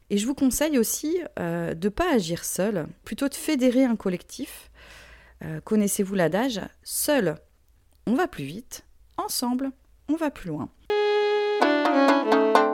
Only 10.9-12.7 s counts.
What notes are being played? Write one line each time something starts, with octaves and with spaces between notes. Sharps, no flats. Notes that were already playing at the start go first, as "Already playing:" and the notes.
Already playing: G#4
D4 E4 F#4
D#4 F4
C#4
D4 E4
A3
C#4 D#4
C4 D4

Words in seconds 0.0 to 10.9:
Et je vous conseille aussi euh, de ne pas agir seul, plutôt de fédérer un collectif. Connaissez-vous l'adage Seul, on va plus vite, ensemble, on va plus loin.